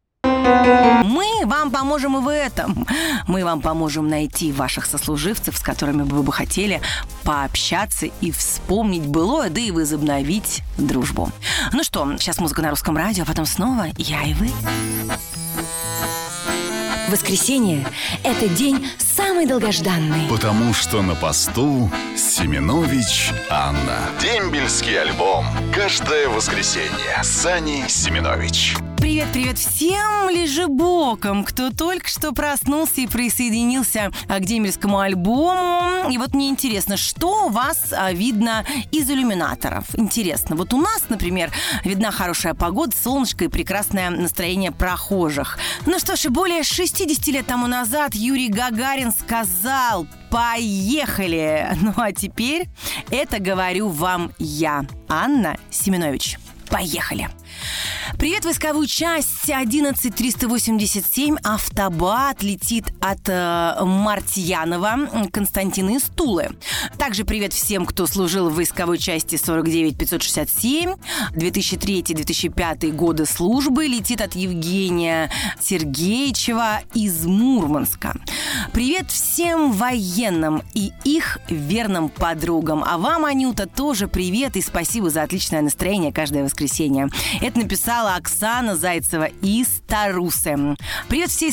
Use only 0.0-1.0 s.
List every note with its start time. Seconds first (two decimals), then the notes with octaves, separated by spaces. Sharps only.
0.24 C4
0.44 B3
0.64 B3
0.83 A#3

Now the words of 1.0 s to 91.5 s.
мы вам поможем и в этом. Мы вам поможем найти ваших сослуживцев, с которыми вы бы хотели пообщаться и вспомнить былое, да и возобновить дружбу. Ну что, сейчас музыка на русском радио, а потом снова я и вы. Воскресенье– это день самый долгожданный. Потому что на посту Семенович Анна. Дембельский альбом. Каждое воскресенье. Сани Семенович. Привет-привет всем лежебокам, кто только что проснулся и присоединился а, к демельскому альбому. И вот мне интересно, что у вас а, видно из иллюминаторов? Интересно. Вот у нас, например, видна хорошая погода, солнышко и прекрасное настроение прохожих. Ну что ж, и более 60 лет тому назад Юрий Гагарин сказал «Поехали!» Ну а теперь это говорю вам я, Анна Семенович. Поехали! Привет, войсковую часть 11387. Автобат летит от э, Мартьянова Константина из Тулы. Также привет всем, кто служил в войсковой части 49567. 2003-2005 годы службы летит от Евгения Сергеевичева из Мурманска. Привет всем военным и их верным подругам. А вам, Анюта, тоже привет и спасибо за отличное настроение каждое воскресенье. Это написала Оксана Зайцева из Тарусы. Привет всей